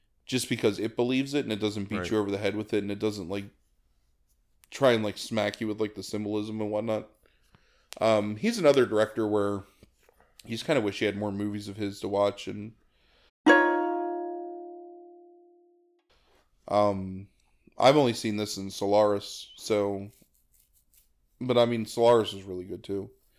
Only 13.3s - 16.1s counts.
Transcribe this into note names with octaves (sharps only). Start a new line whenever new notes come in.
D#4 F4 C#5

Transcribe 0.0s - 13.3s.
just because it believes it and it doesn't beat Right. you over the head with it and it doesn't like try and like smack you with like the symbolism and whatnot um he's another director where just kind of wish he had more movies of his to watch. And